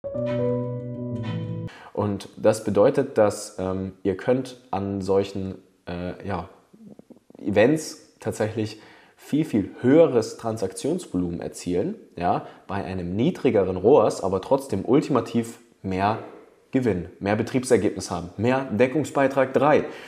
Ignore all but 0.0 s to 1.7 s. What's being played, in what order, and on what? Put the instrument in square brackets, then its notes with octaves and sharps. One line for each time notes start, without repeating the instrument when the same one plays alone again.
[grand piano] C#5
B2 D5
B2
B4
B2
B2
B2
B2
A2
E3
E3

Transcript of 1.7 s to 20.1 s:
Und das bedeutet, dass ähm, ihr könnt an solchen äh, ja, Events tatsächlich viel, viel höheres Transaktionsvolumen erzielen, ja, bei einem niedrigeren ROAS, aber trotzdem ultimativ mehr Gewinn, mehr Betriebsergebnis haben, mehr Deckungsbeitrag 3.